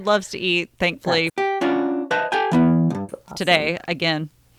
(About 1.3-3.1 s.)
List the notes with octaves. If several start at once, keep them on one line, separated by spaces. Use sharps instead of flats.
G4
C#4 D4 F4 F#4
B4 C5 D#5 E5 A5
G4 A4 G5 G#5
E3 B3 E4
C2 G2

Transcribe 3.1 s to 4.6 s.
awesome. today, again,